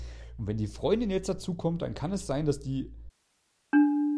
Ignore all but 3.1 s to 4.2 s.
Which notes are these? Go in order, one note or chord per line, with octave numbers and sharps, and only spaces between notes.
D4